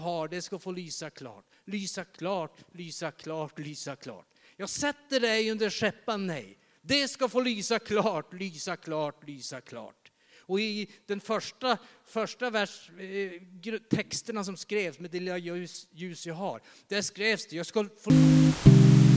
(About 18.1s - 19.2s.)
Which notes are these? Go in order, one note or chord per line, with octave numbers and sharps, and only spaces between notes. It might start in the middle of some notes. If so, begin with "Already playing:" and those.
Already playing: D#3 C4
C3 D#3 G3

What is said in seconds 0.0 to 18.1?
har, det ska få lysa klart. Lysa klart, lysa klart, lysa klart. Jag sätter dig under skäppan, nej. Det ska få lysa klart, lysa klart, lysa klart. Och i den första, första vers, eh, texterna som skrevs med det lilla ljus, ljus jag har, där skrevs det, jag ska få